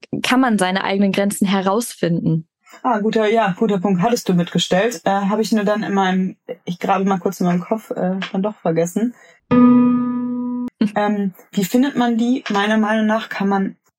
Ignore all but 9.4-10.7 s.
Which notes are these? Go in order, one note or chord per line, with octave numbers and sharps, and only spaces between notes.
B3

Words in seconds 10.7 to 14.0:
ähm, wie findet man die? Meiner Meinung nach kann man,